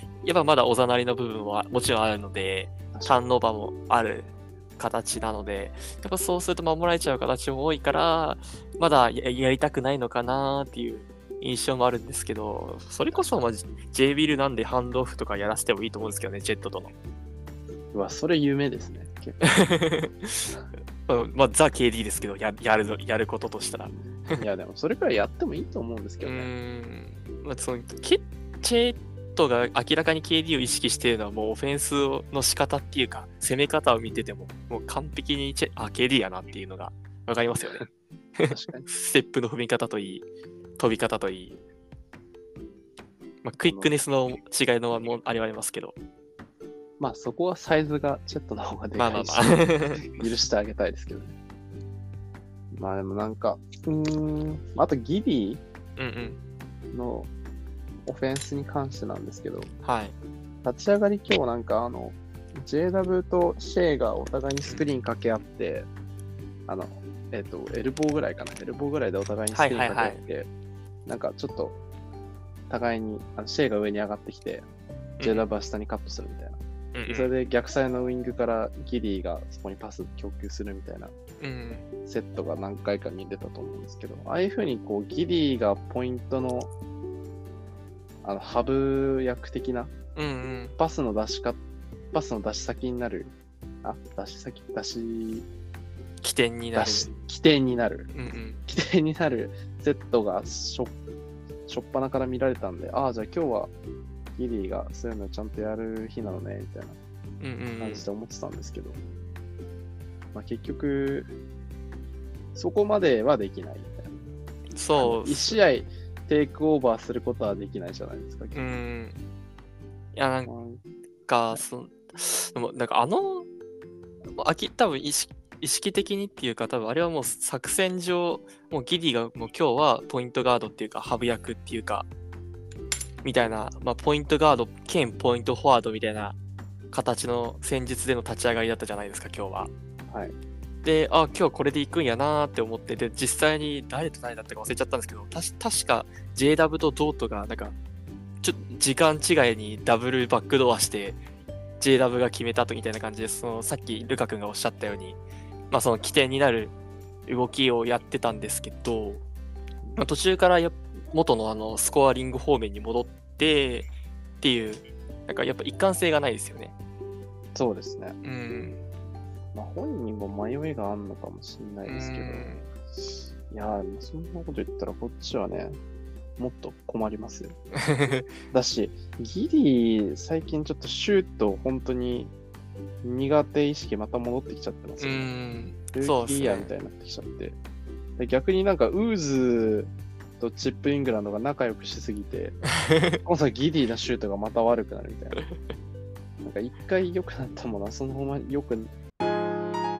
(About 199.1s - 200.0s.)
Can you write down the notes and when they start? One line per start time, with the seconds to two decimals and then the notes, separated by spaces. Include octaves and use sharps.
199.20 G#2 F3 G#3 G#5
199.74 A#5
199.84 G#5